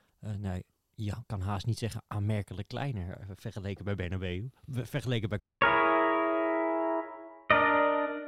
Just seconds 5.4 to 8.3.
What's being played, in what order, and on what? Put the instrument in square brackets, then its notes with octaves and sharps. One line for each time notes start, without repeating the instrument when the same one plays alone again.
[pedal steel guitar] E4 G#4 A#4 C#5
D4 A#4 D5 D#5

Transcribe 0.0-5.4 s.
eh nee, je kan haast niet zeggen aanmerkelijk kleiner eh, vergeleken bij Bernabeu, vergeleken bij